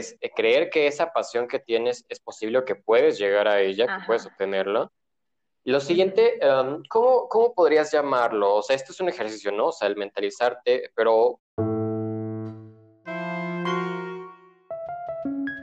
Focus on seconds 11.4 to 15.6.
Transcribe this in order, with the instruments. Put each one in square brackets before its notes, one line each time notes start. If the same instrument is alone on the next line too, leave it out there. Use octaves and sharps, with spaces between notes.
[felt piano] A2
[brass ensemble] F3 [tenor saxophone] E4 [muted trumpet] C5
[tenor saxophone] F#4 [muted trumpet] A#4 [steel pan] C6
[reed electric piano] E5
F5
E5
C#4
G#6